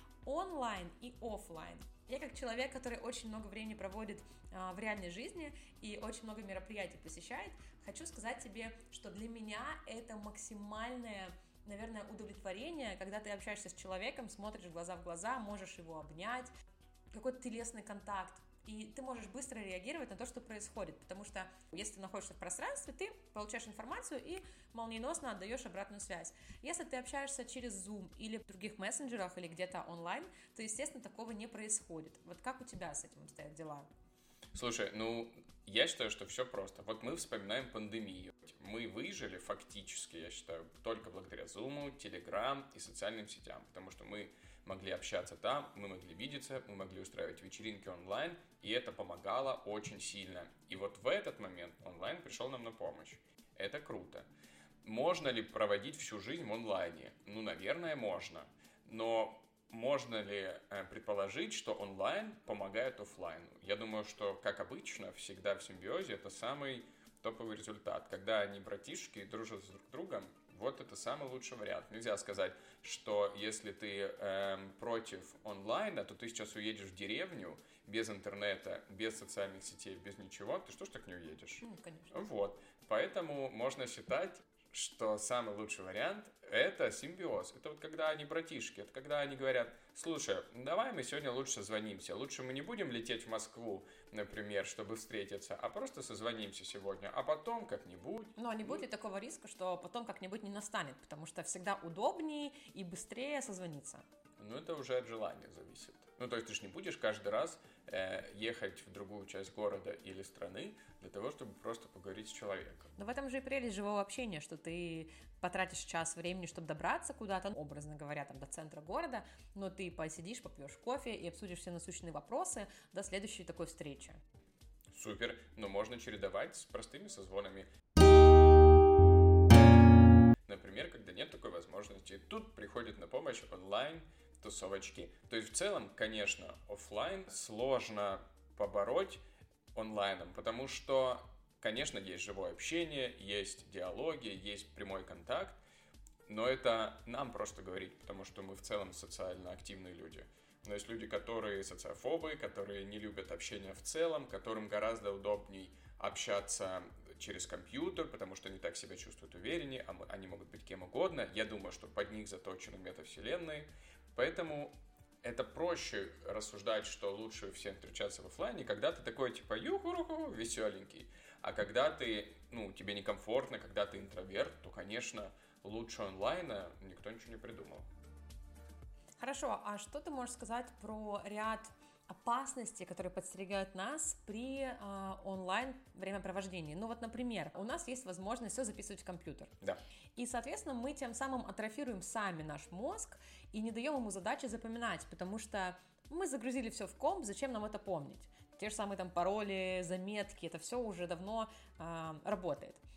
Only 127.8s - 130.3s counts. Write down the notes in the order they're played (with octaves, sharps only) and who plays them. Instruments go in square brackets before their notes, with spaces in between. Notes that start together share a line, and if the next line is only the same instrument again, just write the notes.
[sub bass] D#2 [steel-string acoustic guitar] D#4 G4
[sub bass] F2
[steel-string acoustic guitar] A#2 C#4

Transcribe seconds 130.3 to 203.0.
Например, когда нет такой возможности. Тут приходит на помощь онлайн тусовочки. То есть в целом, конечно, офлайн сложно побороть онлайном, потому что, конечно, есть живое общение, есть диалоги, есть прямой контакт, но это нам просто говорить, потому что мы в целом социально активные люди. Но есть люди, которые социофобы, которые не любят общение в целом, которым гораздо удобней общаться через компьютер, потому что они так себя чувствуют увереннее, а они могут быть кем угодно. Я думаю, что под них заточены метавселенные. Поэтому это проще рассуждать, что лучше всем встречаться в офлайне, когда ты такой, типа, юху веселенький. А когда ты, ну, тебе некомфортно, когда ты интроверт, то, конечно, лучше онлайна никто ничего не придумал. Хорошо, а что ты можешь сказать про ряд опасности, которые подстерегают нас при э, онлайн времяпровождении. Ну вот, например, у нас есть возможность все записывать в компьютер. Да. И, соответственно, мы тем самым атрофируем сами наш мозг и не даем ему задачи запоминать, потому что мы загрузили все в комп, зачем нам это помнить? Те же самые там пароли, заметки, это все уже давно э, работает.